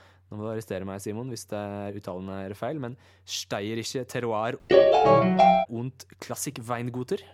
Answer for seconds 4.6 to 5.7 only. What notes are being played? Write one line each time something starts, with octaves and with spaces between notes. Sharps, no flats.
F#4 G4 C#5 D#5
A4 F5 F#5 G#5
B1 D#3 G3 E4 C#5
F#3
E5 F5 G5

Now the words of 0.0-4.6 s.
nå må du arrestere meg, Simon, hvis det er uttalene er feil, men Steirische Terroir